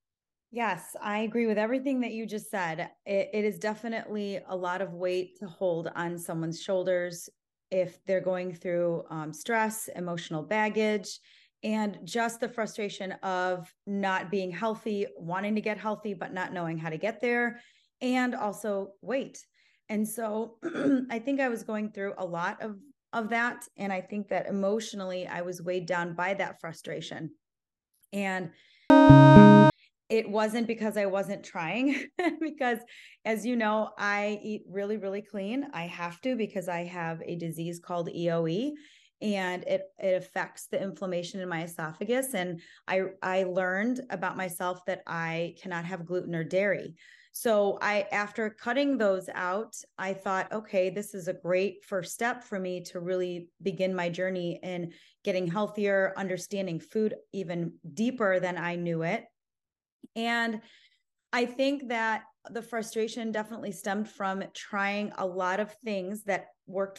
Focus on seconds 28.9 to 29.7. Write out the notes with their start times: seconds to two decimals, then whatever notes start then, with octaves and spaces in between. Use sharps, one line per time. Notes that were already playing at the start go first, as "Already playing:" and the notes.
Already playing: C#4 D#4
29.09 C#3
29.36 G#3